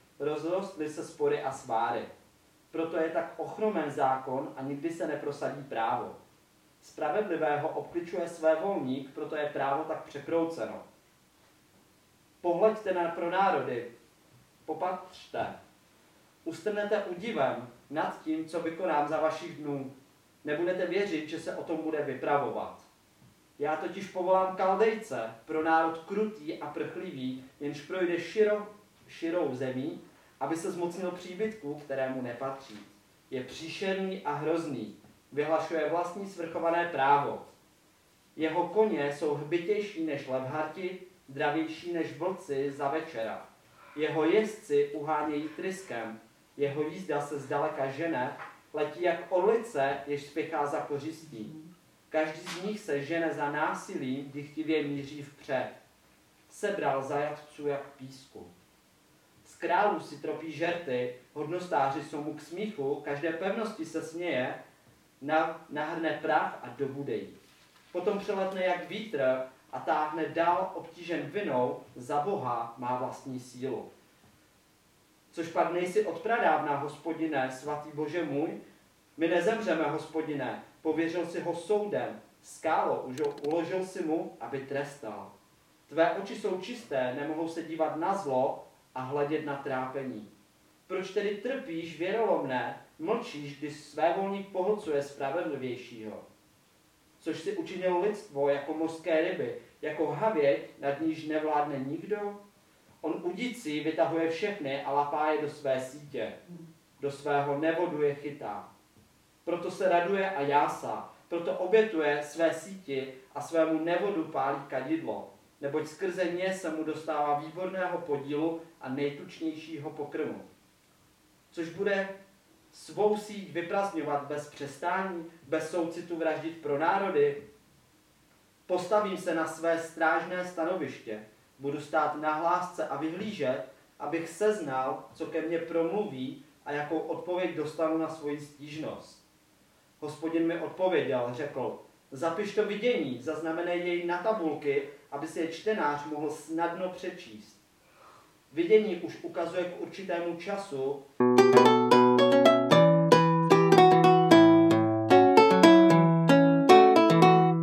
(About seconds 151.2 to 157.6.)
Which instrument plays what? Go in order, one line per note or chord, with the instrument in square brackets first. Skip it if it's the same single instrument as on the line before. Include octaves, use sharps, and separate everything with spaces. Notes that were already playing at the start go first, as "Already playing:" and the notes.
Already playing: [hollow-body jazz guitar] B2
G4
B2 B4
A4
B2 B4
C#5
C#4
E5
E3 D5
E3 B4
E3 G4
G4
F#4
E3
F#4
A2 E4
A2
C#4 F#4
A4
F#3
E4
E3
C#4
A3 F#4
E4
E3
F#4